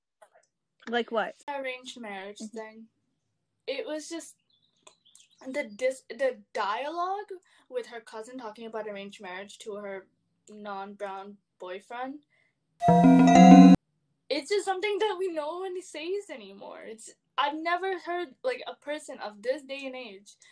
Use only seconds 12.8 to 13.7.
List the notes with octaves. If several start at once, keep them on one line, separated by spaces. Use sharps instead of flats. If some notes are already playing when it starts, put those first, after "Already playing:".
Already playing: F5
F3
C4
C4
F5
F#3 F#5
C#4